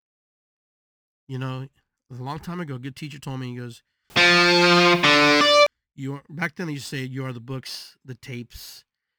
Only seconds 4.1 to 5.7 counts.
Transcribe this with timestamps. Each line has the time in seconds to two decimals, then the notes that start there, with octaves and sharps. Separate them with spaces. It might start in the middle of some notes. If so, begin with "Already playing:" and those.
4.17 F3
5.04 D3
5.41 D5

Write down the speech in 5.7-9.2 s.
you are, back then they used to say you are the books, the tapes,